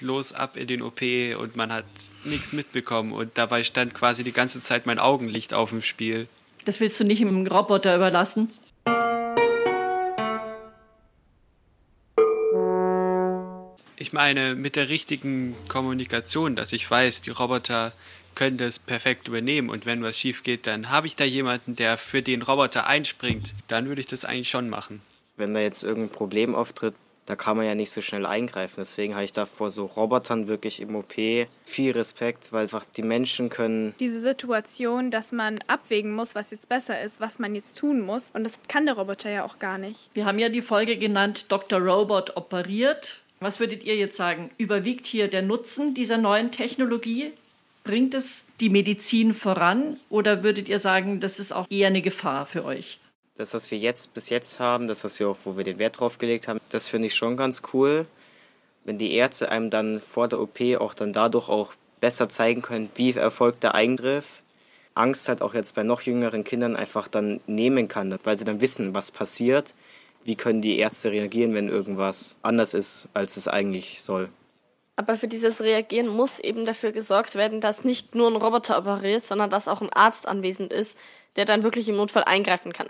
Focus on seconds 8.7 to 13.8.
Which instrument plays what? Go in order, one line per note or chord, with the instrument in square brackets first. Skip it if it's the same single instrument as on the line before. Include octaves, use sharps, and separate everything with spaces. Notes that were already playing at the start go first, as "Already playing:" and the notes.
[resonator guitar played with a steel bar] A#3
A#4
F#4
A3
[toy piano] A4
[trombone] F#3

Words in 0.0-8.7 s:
los ab in den OP und man hat nichts mitbekommen und dabei stand quasi die ganze Zeit mein Augenlicht auf dem Spiel. Das willst du nicht einem Roboter überlassen?